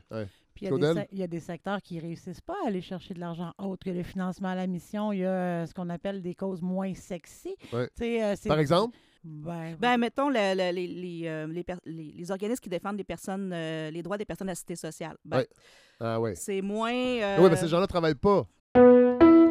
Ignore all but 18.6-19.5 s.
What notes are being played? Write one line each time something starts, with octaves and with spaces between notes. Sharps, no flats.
B3
E4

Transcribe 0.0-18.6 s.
ouais, ouais. Puis il y, a des Claudel? sec- il y a des secteurs qui réussissent pas à aller chercher de l'argent autre que le financement à la mission. Il y a euh, ce qu'on appelle des causes moins sexy. Euh, Par exemple? Ben, Ben, mettons le- le- les, les, euh, les, les- les organismes qui défendent les personnes, euh, les droits des personnes assistées sociales. Ben, Ouais. Ah ouais. C'est moins. euh, Oui, mais ces gens-là ne travaillent pas.